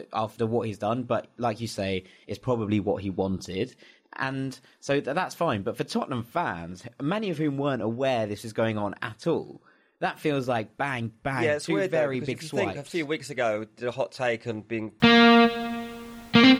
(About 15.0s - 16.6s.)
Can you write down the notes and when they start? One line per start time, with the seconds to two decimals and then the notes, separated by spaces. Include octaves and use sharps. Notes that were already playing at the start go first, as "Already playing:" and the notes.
15.04 A#3
16.35 A#3
16.43 C4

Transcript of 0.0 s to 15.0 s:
after what he's done, but like you say, it's probably what he wanted. And so th- that's fine. But for Tottenham fans, many of whom weren't aware this is going on at all, that feels like bang, bang, yeah, it's two weird. very because big swipes. think a few weeks ago, did a hot take on being